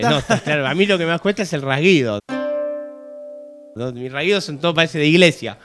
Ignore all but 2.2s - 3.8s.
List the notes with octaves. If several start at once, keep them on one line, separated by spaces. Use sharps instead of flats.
C4 D4 C5 D5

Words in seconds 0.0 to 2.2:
se nota, claro. A mí lo que más cuesta es el rasguido.